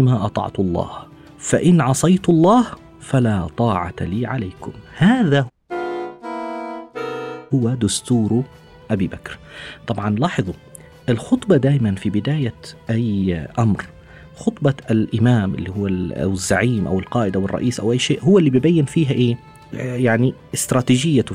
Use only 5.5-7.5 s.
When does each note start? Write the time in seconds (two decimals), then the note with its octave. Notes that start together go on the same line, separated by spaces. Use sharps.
5.71 D3 G#3 B3 F4
6.23 A#3 B3 E4
6.95 C3 B3 D#4 A4 A#4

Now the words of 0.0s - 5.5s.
ما أطعت الله. فإن عصيت الله فلا طاعة لي عليكم. هذا